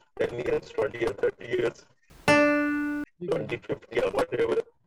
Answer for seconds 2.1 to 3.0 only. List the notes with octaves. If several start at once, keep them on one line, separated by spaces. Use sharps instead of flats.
D4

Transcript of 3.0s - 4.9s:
20, 50 or whatever.